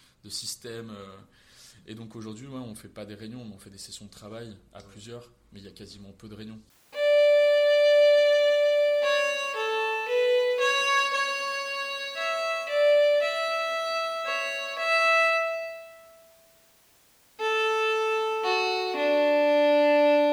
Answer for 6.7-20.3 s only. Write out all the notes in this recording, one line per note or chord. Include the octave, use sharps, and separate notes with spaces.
D5
C#5
A4
B4
C#5
C#5
E5
D5
E5
C#5
E5
A4
F#4
D4